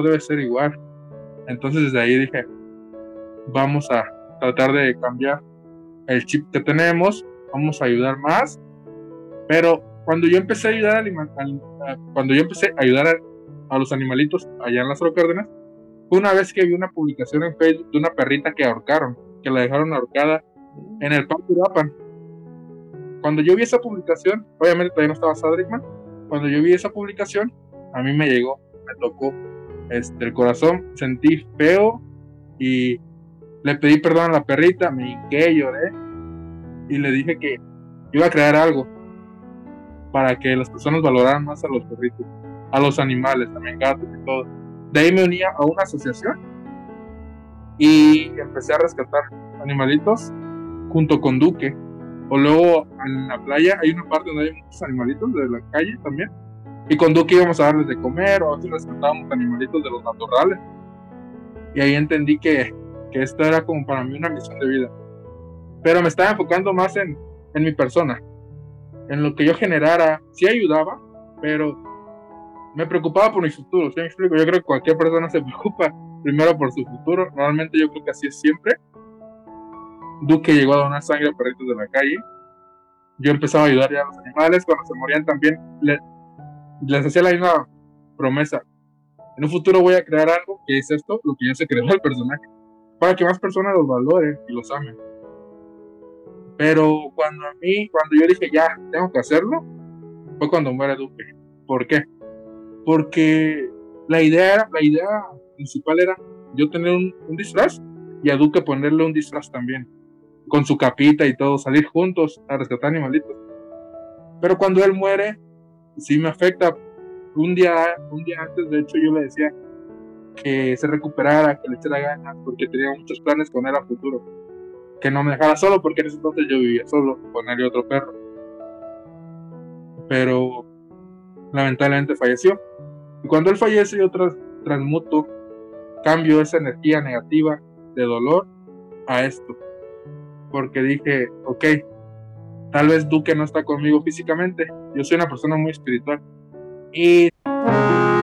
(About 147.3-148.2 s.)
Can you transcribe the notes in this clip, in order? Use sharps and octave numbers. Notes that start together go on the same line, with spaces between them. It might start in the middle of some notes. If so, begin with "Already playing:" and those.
C#4
A#3
C3 G#3
F3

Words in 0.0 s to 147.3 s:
debe ser igual. Entonces desde ahí dije, vamos a tratar de cambiar el chip que tenemos, vamos a ayudar más, pero cuando yo empecé a ayudar al, al- cuando yo empecé a ayudar a, los animalitos allá en las Cárdenas, fue una vez que vi una publicación en Facebook de una perrita que ahorcaron, que la dejaron ahorcada en el Parque Uruapan. Cuando yo vi esa publicación, obviamente todavía no estaba Sadrickman, cuando yo vi esa publicación, a mí me llegó, me tocó este, el corazón, sentí feo y le pedí perdón a la perrita, me hinqué, lloré y le dije que iba a crear algo para que las personas valoraran más a los perritos, a los animales, también gatos y todo. De ahí me unía a una asociación y empecé a rescatar animalitos junto con Duque. O luego en la playa hay una parte donde hay muchos animalitos de la calle también. Y con Duque íbamos a darles de comer o a veces rescatábamos animalitos de los naturales. Y ahí entendí que, que esto era como para mí una misión de vida. Pero me estaba enfocando más en, en mi persona, en lo que yo generara. Sí ayudaba, pero me preocupaba por mi futuro. ¿sí me explico? Yo creo que cualquier persona se preocupa primero por su futuro. Normalmente yo creo que así es siempre. Duque llegó a donar sangre a perritos de la calle. Yo empezaba a ayudar ya a los animales. Cuando se morían también le- les hacía la misma promesa. En un futuro voy a crear algo que es esto, lo que ya se creó el personaje. Para que más personas los valoren y los amen. Pero cuando a mí, cuando yo dije ya, tengo que hacerlo, fue cuando muere Duque. ¿Por qué? Porque la idea era, la idea principal era yo tener un, disfraz y a Duque ponerle un disfraz también. Con su capita y todo, salir juntos a rescatar animalitos. Pero cuando él muere, sí me afecta. Un día, un día antes, de hecho, yo le decía que se recuperara, que le echara ganas, porque tenía muchos planes con él a futuro. Que no me dejara solo, porque en ese entonces yo vivía solo con él y otro perro. Pero lamentablemente falleció. Y cuando él fallece, yo transmuto, cambio esa energía negativa de dolor a esto. Porque dije, ok, tal vez Duque no está conmigo físicamente, yo soy una persona muy espiritual. Y